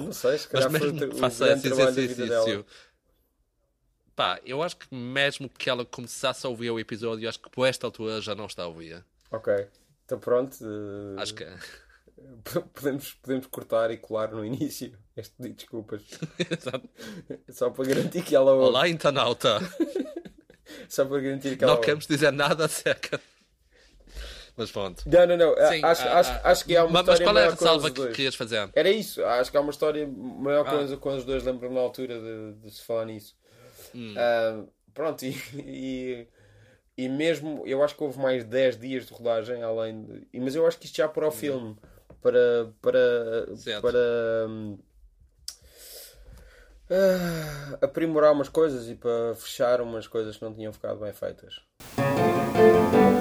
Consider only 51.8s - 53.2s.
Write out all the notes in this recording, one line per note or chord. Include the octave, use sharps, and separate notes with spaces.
C#3
F3 A3
C#3
F3 A3
F2
D3 G3 B3